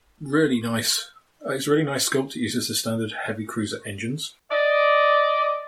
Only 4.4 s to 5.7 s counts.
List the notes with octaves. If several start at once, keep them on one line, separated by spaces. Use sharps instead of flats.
D5 D#5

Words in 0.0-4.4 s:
really nice. Uh, it's a really nice sculpt. It uses the standard heavy cruiser engines.